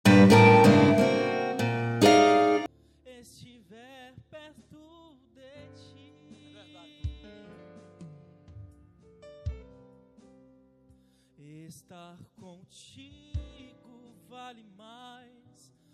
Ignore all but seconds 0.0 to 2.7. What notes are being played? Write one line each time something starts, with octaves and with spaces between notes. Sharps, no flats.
G2 A#2 G3 B4
A2 C#4 A#4 G5 A5
G2 C#3 G#3 A#3 D4 E4
A#3 C4 F#4
A#2
D#4 G#4 B4 D5 F5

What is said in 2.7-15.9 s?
estiver perto de ti. É verdade. Estar contigo vale mais